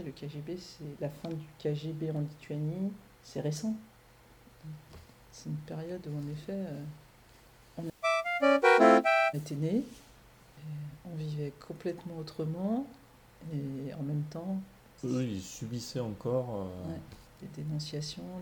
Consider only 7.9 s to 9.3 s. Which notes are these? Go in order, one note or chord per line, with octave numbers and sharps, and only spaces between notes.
E5 D6
F5
C#4 D5
F#4 A#4 B4 G5
A3 C4 E4 F4
E5 G5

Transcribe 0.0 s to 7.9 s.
le KGB, c'est la fin du KGB en Lituanie, c'est récent. C'est une période où, en effet, euh, on